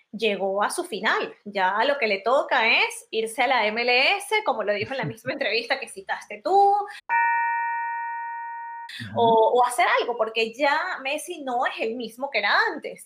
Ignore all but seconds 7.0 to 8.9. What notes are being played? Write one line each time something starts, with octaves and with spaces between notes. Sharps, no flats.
A#5 F#6 A6 A#6 D7 E7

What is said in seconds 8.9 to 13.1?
o, o, hacer algo, porque ya Messi no es el mismo que era antes.